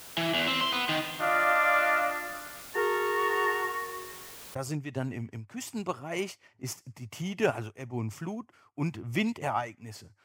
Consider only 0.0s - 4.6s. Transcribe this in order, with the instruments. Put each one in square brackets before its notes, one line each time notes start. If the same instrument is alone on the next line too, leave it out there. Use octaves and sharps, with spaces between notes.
[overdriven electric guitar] E3
E2
C4
C6
B3
D#3
[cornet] D4 [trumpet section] F4 D5 D#5 [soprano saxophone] F5
[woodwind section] F#4 G#4 A#4 A5 A#5 C#6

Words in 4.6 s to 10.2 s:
da sind wir dann im, im Küstenbereich, ist die Tide, also Ebbe und Flut und Windereignisse.